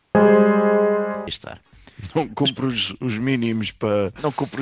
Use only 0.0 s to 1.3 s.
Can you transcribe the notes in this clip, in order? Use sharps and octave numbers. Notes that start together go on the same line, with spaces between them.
G3 G#3 G#4 C5